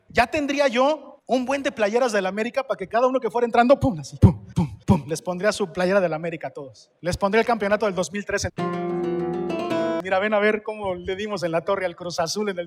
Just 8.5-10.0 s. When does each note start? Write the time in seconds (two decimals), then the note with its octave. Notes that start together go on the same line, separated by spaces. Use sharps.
8.58 F3 G3 F4
8.73 G3
8.89 E2
9.04 E3
9.19 E2
9.33 G3
9.49 A3 E4
9.59 F4
9.64 A3
9.70 E3 E4
9.78 A#2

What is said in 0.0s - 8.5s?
Ya tendría yo un buen de playeras de la América para que cada uno que fuera entrando, pum, así, pum, pum, pum, les pondría su playera de la América a todos. Les pondría el campeonato del 2013.